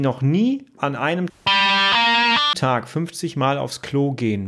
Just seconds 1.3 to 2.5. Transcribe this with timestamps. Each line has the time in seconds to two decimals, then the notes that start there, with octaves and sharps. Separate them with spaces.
1.47 G3
1.92 A#3
2.36 D4